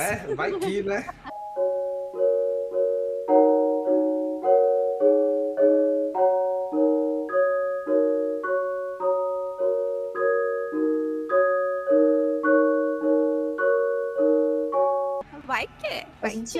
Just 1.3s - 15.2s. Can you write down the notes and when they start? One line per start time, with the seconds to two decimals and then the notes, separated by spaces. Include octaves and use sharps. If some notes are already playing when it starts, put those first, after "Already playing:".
Already playing: D#5 G#5
1.56 F#4 C#5
2.14 F#4 A#4 C#5
2.71 F#4 A#4 C#5
3.28 D#4 F#4 A#4 C#5 F#5 A#5
3.85 D#4 F#4 C#5
4.42 F#4 A#4 C#5 F#5
5.00 D#4 G#4 C#5
5.57 D#4 G#4 C#5 D#5
6.14 F#4 C#5 F#5 A#5
6.72 D#4 A#4 C#5
7.29 F#4 C#5 D#6 G#6
7.86 D#4 F#4 A#4 C#5
8.43 F#4 C#5 C#6 F#6
9.00 F#4 C#5 A#5 D#6
9.58 F#4 A#4 C#5
10.15 F#4 A#4 C#5 D#6 G#6
10.72 D#4 F#4 A#4
11.29 F#4 C#5 D#6 G#6
11.87 D#4 A#4 C#5
12.43 D#4 A#4 C#5 C#6 F#6
13.01 D#4 A#4 C#5
13.58 F#4 A#4 C#5 C#6 F#6
14.16 D#4 A#4 C#5
14.72 F#4 C#5 G#5 C#6